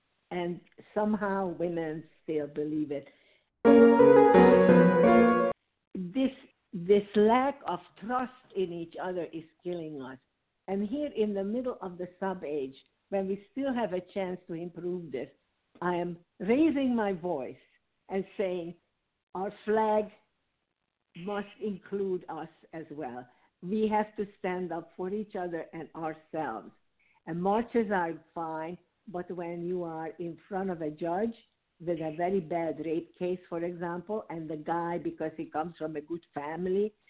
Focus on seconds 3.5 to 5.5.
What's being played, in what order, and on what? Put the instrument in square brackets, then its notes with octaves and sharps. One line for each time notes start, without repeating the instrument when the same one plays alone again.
[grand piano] A#3 C#4 [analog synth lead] A#4
[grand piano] C#3 [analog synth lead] B4
[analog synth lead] G#4
[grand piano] F#3 B3 [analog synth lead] A#4
[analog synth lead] C#5
[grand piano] F3 [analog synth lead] B4
[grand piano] A#3 F4 [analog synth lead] C#5